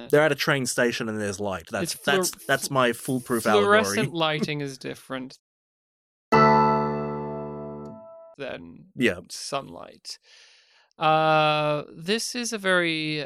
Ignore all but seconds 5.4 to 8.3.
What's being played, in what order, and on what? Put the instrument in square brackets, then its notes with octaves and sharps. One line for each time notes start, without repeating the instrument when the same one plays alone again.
[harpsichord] D2 [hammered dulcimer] E5 A5 B5